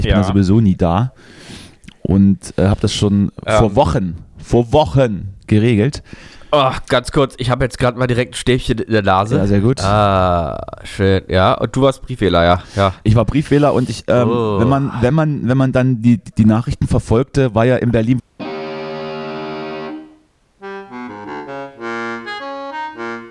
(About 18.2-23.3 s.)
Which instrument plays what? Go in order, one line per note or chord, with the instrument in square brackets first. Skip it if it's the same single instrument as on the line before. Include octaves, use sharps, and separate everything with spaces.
[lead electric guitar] D#4 G4
[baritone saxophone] G3
B2
G#2
D2
C#3
A#2
G#4
C#4
D#4
A#2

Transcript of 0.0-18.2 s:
Ich bin Ja. ja sowieso nie da. Und äh, habe das schon Ähm. vor Wochen, vor Wochen geregelt. Oh, ganz kurz, ich habe jetzt gerade mal direkt ein Stäbchen in der Nase. Ja, sehr gut. Ah, schön. Ja, und du warst Briefwähler, ja. ja. Ich war Briefwähler und ich, ähm, Oh. wenn man, wenn man, wenn man dann die, die Nachrichten verfolgte, war ja in Berlin